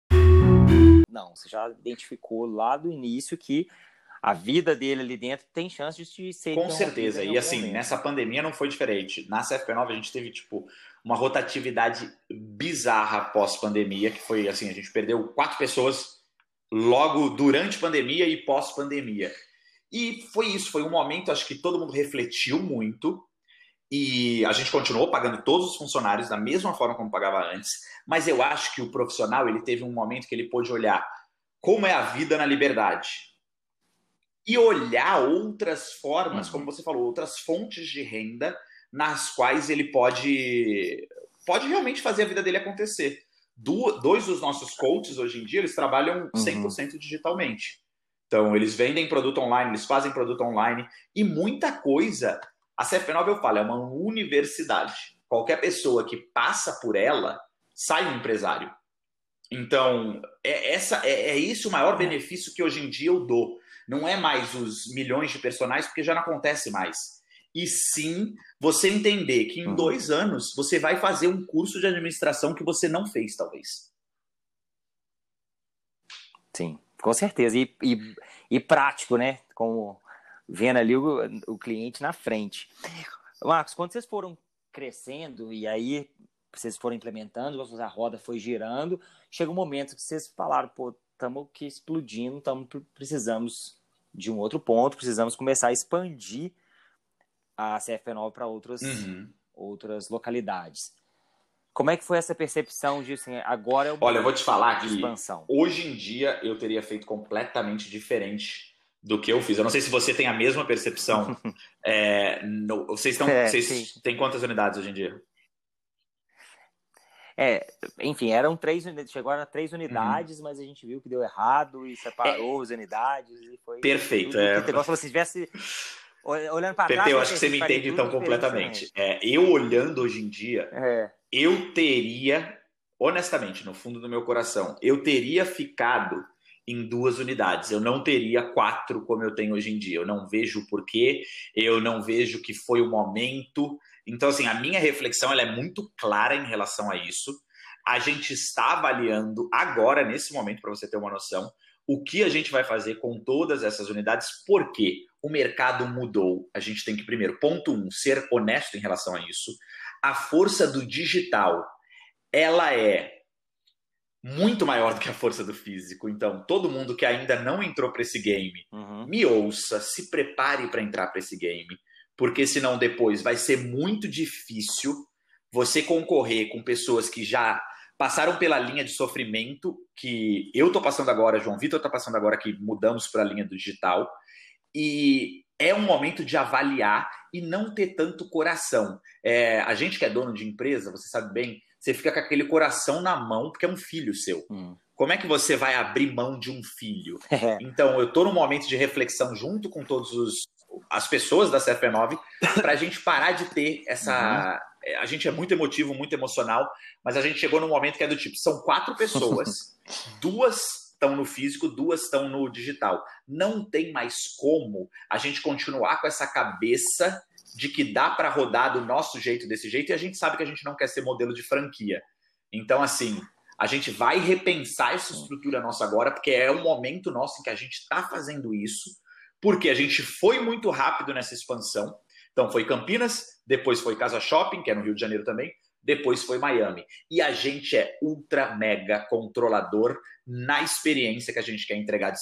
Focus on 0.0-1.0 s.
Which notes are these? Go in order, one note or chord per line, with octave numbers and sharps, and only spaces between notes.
E2 F#4
B2 F#3 B3
E2 E4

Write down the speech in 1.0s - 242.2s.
Não, você já identificou lá do início que a vida dele ali dentro tem chance de ser. Com certeza. E assim, momento. nessa pandemia não foi diferente. Na CFP9 a gente teve, tipo, uma rotatividade bizarra pós-pandemia, que foi assim: a gente perdeu quatro pessoas logo durante pandemia e pós-pandemia. E foi isso, foi um momento, acho que todo mundo refletiu muito, e a gente continuou pagando todos os funcionários da mesma forma como pagava antes, mas eu acho que o profissional ele teve um momento que ele pôde olhar como é a vida na liberdade e olhar outras formas, uhum. como você falou, outras fontes de renda nas quais ele pode pode realmente fazer a vida dele acontecer. Do, dois dos nossos coaches hoje em dia, eles trabalham 100% uhum. digitalmente. Então, eles vendem produto online, eles fazem produto online e muita coisa a CFP9, eu falo, é uma universidade. Qualquer pessoa que passa por ela sai um empresário. Então, é, essa, é, é esse o maior benefício que hoje em dia eu dou. Não é mais os milhões de personagens, porque já não acontece mais. E sim você entender que em uhum. dois anos você vai fazer um curso de administração que você não fez, talvez. Sim, com certeza. E, e, e prático, né? Como vendo ali o, o cliente na frente. Marcos, quando vocês foram crescendo e aí vocês foram implementando, a roda foi girando, chega um momento que vocês falaram, pô, estamos que explodindo, tamo, precisamos de um outro ponto, precisamos começar a expandir a CFP9 para outras, uhum. outras localidades. Como é que foi essa percepção de assim, agora é o Olha, eu vou te falar que expansão. hoje em dia eu teria feito completamente diferente do que eu fiz. Eu não sei se você tem a mesma percepção. é, no, vocês estão, é, vocês têm quantas unidades hoje em dia? É, enfim, eram três unidades, chegou a três unidades, uhum. mas a gente viu que deu errado e separou é, as unidades e foi. Perfeito. Tudo, é. Tudo, se tivesse olhando para trás. eu acho que você me entende então completamente. É, eu olhando hoje em dia, é. eu teria, honestamente, no fundo do meu coração, eu teria ficado em duas unidades. Eu não teria quatro como eu tenho hoje em dia. Eu não vejo o porquê, eu não vejo que foi o momento. Então, assim, a minha reflexão ela é muito clara em relação a isso. A gente está avaliando agora, nesse momento, para você ter uma noção, o que a gente vai fazer com todas essas unidades, porque o mercado mudou. A gente tem que, primeiro, ponto um, ser honesto em relação a isso. A força do digital, ela é muito maior do que a força do físico. Então, todo mundo que ainda não entrou para esse game, uhum. me ouça, se prepare para entrar para esse game, porque senão depois vai ser muito difícil você concorrer com pessoas que já passaram pela linha de sofrimento que eu tô passando agora, João Vitor tá passando agora que mudamos para a linha do digital e é um momento de avaliar e não ter tanto coração. É, a gente que é dono de empresa, você sabe bem, você fica com aquele coração na mão porque é um filho seu. Hum. Como é que você vai abrir mão de um filho? É. Então, eu estou num momento de reflexão junto com todos os as pessoas da CFP9 para a gente parar de ter essa. Uhum. É, a gente é muito emotivo, muito emocional, mas a gente chegou num momento que é do tipo: são quatro pessoas, duas estão no físico, duas estão no digital. Não tem mais como a gente continuar com essa cabeça de que dá para rodar do nosso jeito, desse jeito, e a gente sabe que a gente não quer ser modelo de franquia. Então, assim, a gente vai repensar essa estrutura nossa agora, porque é um momento nosso em que a gente está fazendo isso, porque a gente foi muito rápido nessa expansão. Então, foi Campinas, depois foi Casa Shopping, que é no Rio de Janeiro também, depois foi Miami. E a gente é ultra mega controlador na experiência que a gente quer entregar de